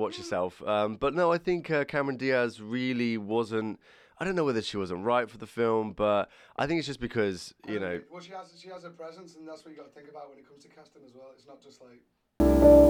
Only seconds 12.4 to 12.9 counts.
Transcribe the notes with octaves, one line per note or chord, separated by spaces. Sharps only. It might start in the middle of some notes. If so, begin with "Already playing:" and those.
Already playing: C2 A3 D4 E4
D4 D5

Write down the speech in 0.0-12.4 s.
watch yourself. Um, but no, I think uh, Cameron Diaz really wasn't. I don't know whether she wasn't right for the film, but I think it's just because you know. Well, she has she has a presence, and that's what you got to think about when it comes to casting as well. It's not just like,